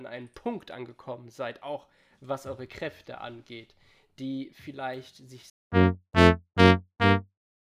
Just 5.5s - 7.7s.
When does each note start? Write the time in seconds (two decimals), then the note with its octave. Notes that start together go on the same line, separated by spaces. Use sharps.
5.74 F#2 A#3
6.16 F2 A3
6.58 F#2 A#3
7.01 G2 A#3